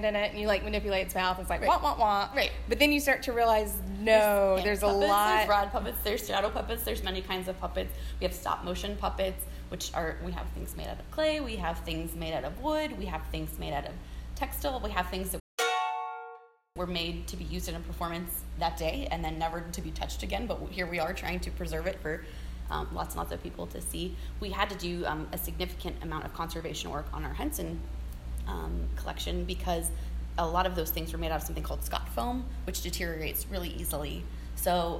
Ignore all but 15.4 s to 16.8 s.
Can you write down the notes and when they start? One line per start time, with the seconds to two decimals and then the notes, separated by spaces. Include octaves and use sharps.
15.59 A#4 F#5 A5 C#6